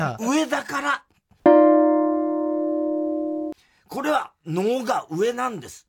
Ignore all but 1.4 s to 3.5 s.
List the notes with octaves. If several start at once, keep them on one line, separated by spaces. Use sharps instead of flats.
D#4 F4 D5 F5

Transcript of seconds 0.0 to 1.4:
上だから、